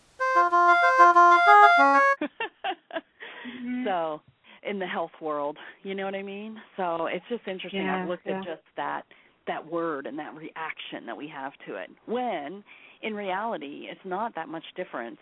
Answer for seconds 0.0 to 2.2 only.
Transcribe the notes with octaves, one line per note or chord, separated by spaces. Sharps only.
C5
F4
F4
F5
C5
F4
F4
F5
G#4
F5
C#4
C#5